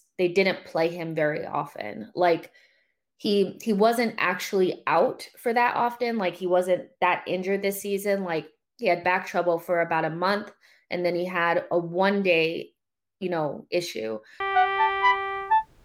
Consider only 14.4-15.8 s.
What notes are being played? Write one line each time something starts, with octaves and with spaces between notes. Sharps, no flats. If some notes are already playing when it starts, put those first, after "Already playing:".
Already playing: G4
F#5
A5
B5
A5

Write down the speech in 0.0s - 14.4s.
they didn't play him very often. Like he he wasn't actually out for that often. Like he wasn't that injured this season. Like he had back trouble for about a month and then he had a one day you know, issue.